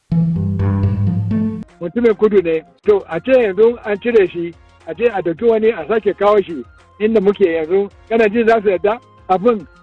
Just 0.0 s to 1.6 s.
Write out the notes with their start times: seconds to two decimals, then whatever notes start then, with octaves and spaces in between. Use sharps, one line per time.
0.12 E3
0.36 G2
0.59 G2
0.83 G#2
1.07 F3
1.31 A3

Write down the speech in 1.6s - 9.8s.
mutumin kudu ne. To a ce yanzu an cire shi a ce a ɗauki wani a sake kawo shi inda muke yanzu kana jin za su yarda abin